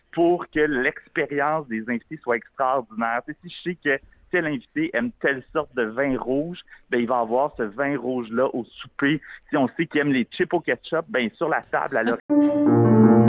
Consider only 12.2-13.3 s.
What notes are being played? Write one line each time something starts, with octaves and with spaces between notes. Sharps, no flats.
D4
D4
A#2
A3
A#2